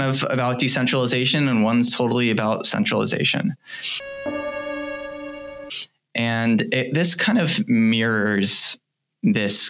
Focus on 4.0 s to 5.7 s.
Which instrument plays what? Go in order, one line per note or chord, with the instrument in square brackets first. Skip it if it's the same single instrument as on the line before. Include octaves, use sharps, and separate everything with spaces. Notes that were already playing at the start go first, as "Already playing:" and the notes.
Already playing: [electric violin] C#5
[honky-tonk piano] D4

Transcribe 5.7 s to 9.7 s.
And it, this kind of mirrors this